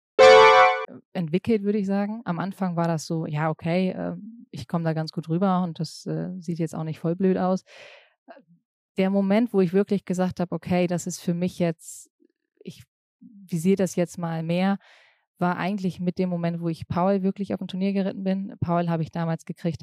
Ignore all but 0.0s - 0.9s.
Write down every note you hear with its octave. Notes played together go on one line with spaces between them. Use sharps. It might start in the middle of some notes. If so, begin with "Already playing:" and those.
A4 C5 F#5 B5 C#6 D6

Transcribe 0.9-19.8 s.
äh, entwickelt, würde ich sagen. Am Anfang war das so, ja, okay, äh, ich komme da ganz gut rüber und das äh, sieht jetzt auch nicht voll blöd aus der Moment, wo ich wirklich gesagt habe, okay, das ist für mich jetzt, ich visiere das jetzt mal mehr, war eigentlich mit dem Moment, wo ich Paul wirklich auf ein Turnier geritten bin. Paul habe ich damals gekriegt,